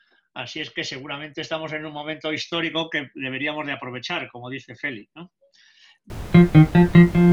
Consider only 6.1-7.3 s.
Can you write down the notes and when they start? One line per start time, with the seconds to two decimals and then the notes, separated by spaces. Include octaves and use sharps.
6.34 F3
6.55 D#3
6.75 F3
6.95 F3
7.15 F3